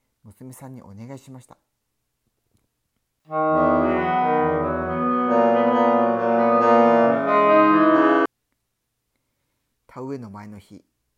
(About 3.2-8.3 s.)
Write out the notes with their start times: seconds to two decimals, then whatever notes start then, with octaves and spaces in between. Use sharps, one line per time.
3.28 D#3
3.50 E2
3.72 F#3
3.94 B3
4.17 D#3
4.38 E2
4.60 F#3
4.83 B3
5.04 F#3
5.26 A#2
5.49 B3
5.71 A#2
5.93 F#3
6.15 A#2
6.37 B3
6.60 A#2
6.81 E3
7.03 C#3
7.26 G#3
7.48 D#4
7.69 E3
7.92 C#3